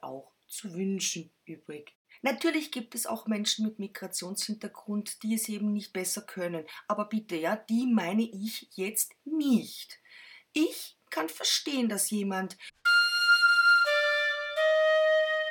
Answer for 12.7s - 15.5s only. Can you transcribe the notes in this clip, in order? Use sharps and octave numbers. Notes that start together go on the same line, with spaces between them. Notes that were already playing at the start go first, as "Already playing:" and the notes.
F6
D5
D#5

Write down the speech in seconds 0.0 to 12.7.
auch zu wünschen übrig. Natürlich gibt es auch Menschen mit Migrationshintergrund, die es eben nicht besser können. Aber bitte, ja, die meine ich jetzt nicht. Ich kann verstehen, dass jemand